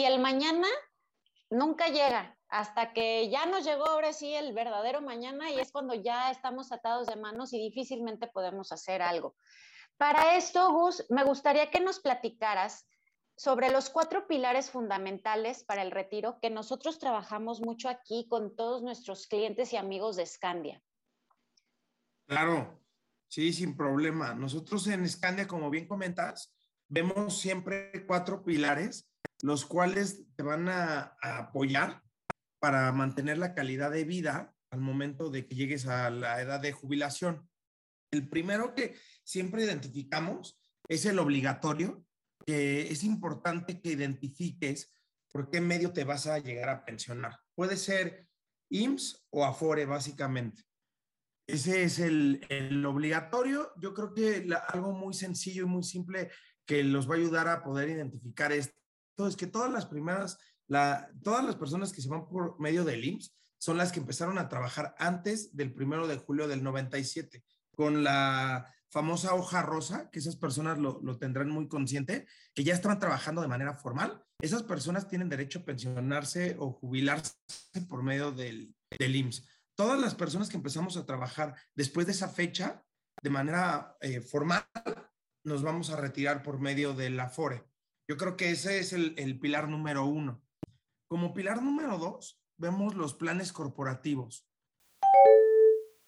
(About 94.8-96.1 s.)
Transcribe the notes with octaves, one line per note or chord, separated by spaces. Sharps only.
G5
C#5
A4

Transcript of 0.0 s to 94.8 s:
el mañana nunca llega hasta que ya nos llegó ahora sí el verdadero mañana y es cuando ya estamos atados de manos y difícilmente podemos hacer algo. Para esto, Gus, me gustaría que nos platicaras sobre los cuatro pilares fundamentales para el retiro que nosotros trabajamos mucho aquí con todos nuestros clientes y amigos de Scandia. Claro, sí, sin problema. Nosotros en Scandia, como bien comentas, vemos siempre cuatro pilares, los cuales te van a, a apoyar para mantener la calidad de vida al momento de que llegues a la edad de jubilación. El primero que siempre identificamos es el obligatorio, que es importante que identifiques por qué medio te vas a llegar a pensionar. Puede ser IMSS o Afore, básicamente. Ese es el, obligatorio. Yo creo que algo muy sencillo y muy simple que los va a ayudar a poder identificar esto es que todas las primeras, todas las personas que se van por medio del IMSS son las que empezaron a trabajar antes del primero de julio del 97 con la famosa hoja rosa, que esas personas lo, tendrán muy consciente, que ya están trabajando de manera formal. Esas personas tienen derecho a pensionarse o jubilarse por medio del, del IMSS. Todas las personas que empezamos a trabajar después de esa fecha, de manera eh, formal, nos vamos a retirar por medio del Afore. Yo creo que ese es el, el pilar número uno. Como pilar número dos, vemos los planes corporativos.